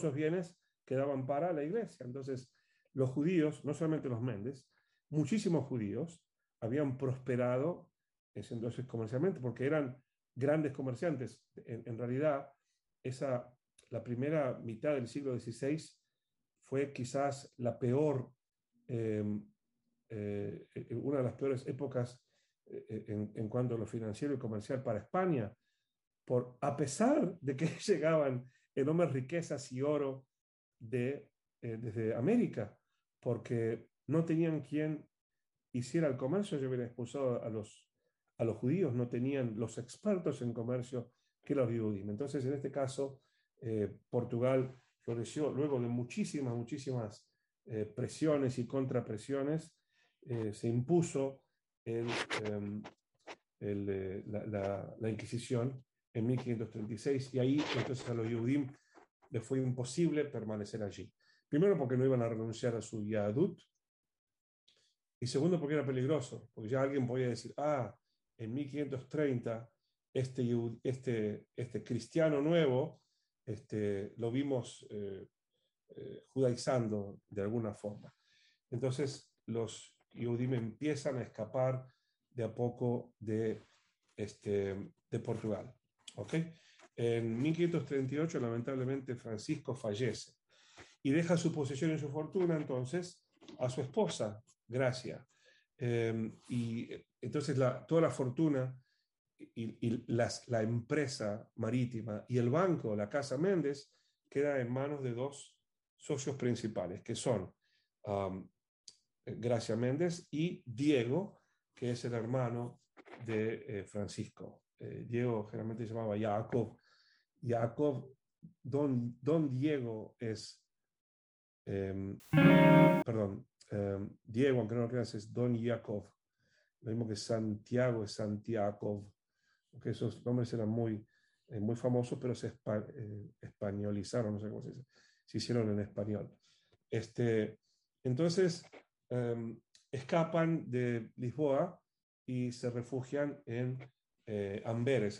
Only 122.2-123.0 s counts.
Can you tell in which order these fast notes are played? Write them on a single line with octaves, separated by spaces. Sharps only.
D#3 C#4 F3 G3 D#4